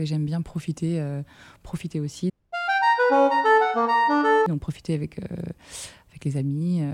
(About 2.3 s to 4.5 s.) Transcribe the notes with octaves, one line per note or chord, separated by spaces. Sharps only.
F5
G5
A#5
B4
C#4
A#5
A4
F#5
A#3
A#5
D4
A4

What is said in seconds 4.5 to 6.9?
Donc profiter avec avec les amis.